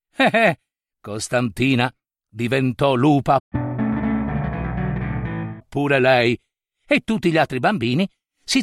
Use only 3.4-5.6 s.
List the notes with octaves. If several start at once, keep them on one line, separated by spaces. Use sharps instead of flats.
B2 B3 D4
A3 C#4
C#2 D4
A3 C#4
B1 D3
G3
F#3
E3
B1
D3 F#3
E3
A2 D3
E3